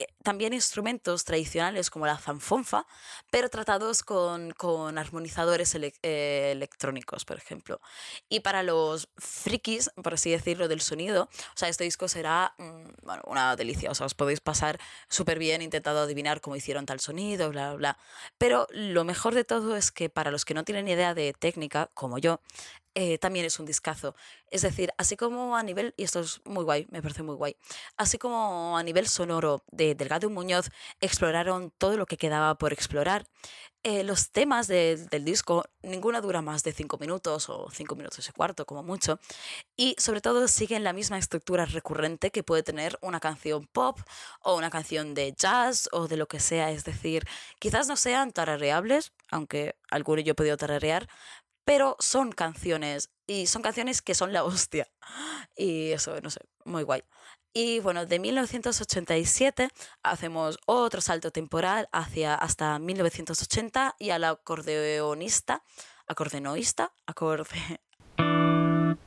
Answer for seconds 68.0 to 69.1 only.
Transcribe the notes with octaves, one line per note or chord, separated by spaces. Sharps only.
E3 D4